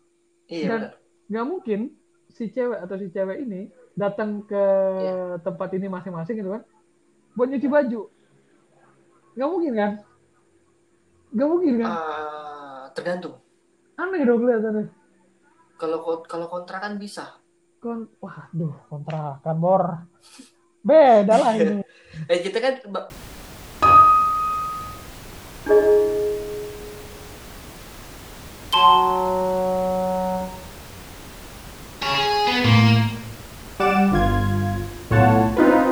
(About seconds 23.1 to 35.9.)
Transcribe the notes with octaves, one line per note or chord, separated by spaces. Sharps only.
D#6
D4 E4 G#4 D#5
F#3 A5 C6 G7
G#4 C#5
G#4
B3
A2 A#3
G3 D5 F#5 D6 E7
G1 F4 G#6
B1 A2 F4 C#5 F#5 A5
C4 D#4 F4 B4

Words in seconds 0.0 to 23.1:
Iya Dan- nggak mungkin si cewek atau si cewek ini datang ke Iya. tempat ini masing-masing gitu kan buat nyuci baju nggak mungkin kan nggak mungkin kan Ah, tergantung. aneh dong kelihatannya Kalau kalau kontrakan bisa. kon waduh kontrakan bor beda lah ini Eh kita kan ba-